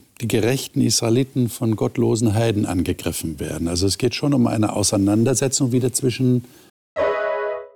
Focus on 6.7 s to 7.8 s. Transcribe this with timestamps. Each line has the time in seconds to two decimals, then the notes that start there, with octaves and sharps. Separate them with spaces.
6.96 G#4 B4 C#5 D#5 E5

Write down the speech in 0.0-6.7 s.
die gerechten Israeliten von gottlosen Heiden angegriffen werden. Also es geht schon um eine Auseinandersetzung wieder zwischen